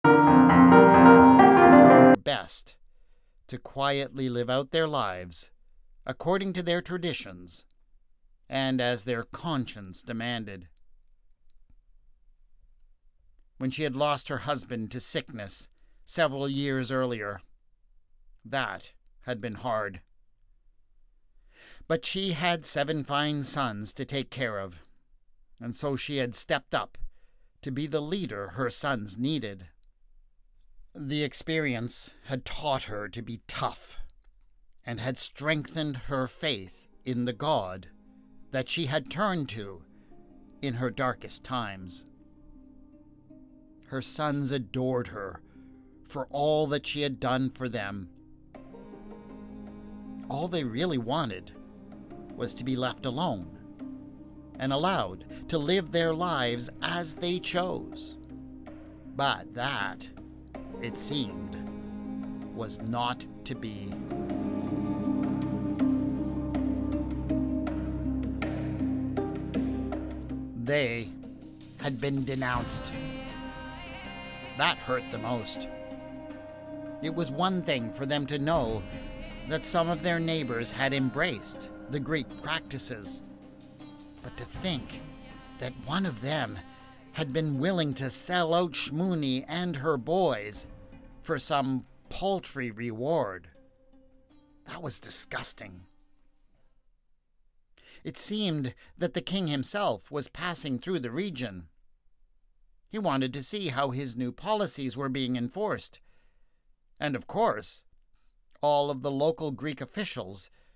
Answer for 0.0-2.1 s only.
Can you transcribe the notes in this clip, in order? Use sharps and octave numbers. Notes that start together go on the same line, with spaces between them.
D3 A#4
F2
F2
G3 A#4
F2
A#4
F2
A#3 G4
F4
F2
D4
C3
C4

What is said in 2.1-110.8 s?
best to quietly live out their lives according to their traditions and as their conscience demanded. When she had lost her husband to sickness several years earlier, that had been hard. But she had seven fine sons to take care of, and so she had stepped up to be the leader her sons needed. The experience had taught her to be tough and had strengthened her faith in the God that she had turned to in her darkest times. her sons adored her for all that she had done for them. All they really wanted was to be left alone and allowed to live their lives as they chose. But that, it seemed, was not to be. They had been denounced. That hurt the most. It was one thing for them to know that some of their neighbors had embraced the Greek practices, but to think that one of them had been willing to sell out Shmuni and her boys for some paltry reward. That was disgusting. It seemed that the king himself was passing through the region. He wanted to see how his new policies were being enforced. And of course, all of the local Greek officials